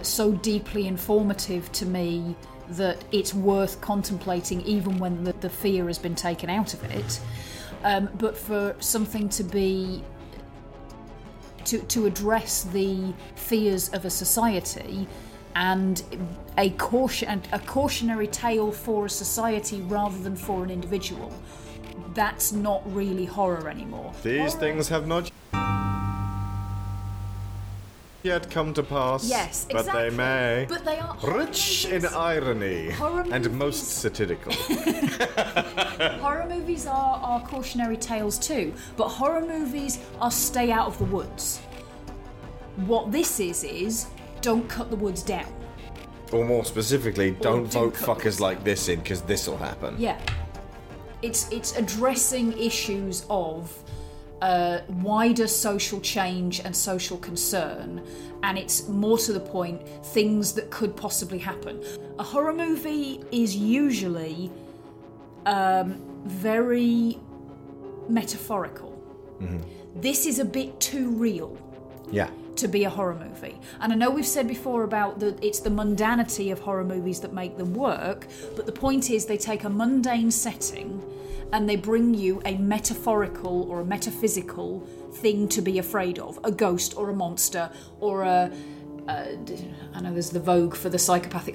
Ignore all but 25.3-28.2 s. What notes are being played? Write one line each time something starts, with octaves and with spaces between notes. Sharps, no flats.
G#1 G2 G5 A#5 D6 E6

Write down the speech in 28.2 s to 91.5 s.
yet come to pass. Yes, but they may. But they are rich in irony Horror and most satirical. horror movies are, are cautionary tales too but horror movies are stay out of the woods what this is is don't cut the woods down or more specifically, don't do vote fuckers like this in because this will happen. Yeah. It's it's addressing issues of uh, wider social change and social concern, and it's more to the point things that could possibly happen. A horror movie is usually um, very metaphorical. This is a bit too real Yeah. To be a horror movie. And I know we've said before about that it's the mundanity of horror movies that make them work, but the point is they take a mundane setting and they bring you a metaphorical or a metaphysical thing to be afraid of, a ghost or a monster or a uh, d- I know there's the vogue for the psychopathic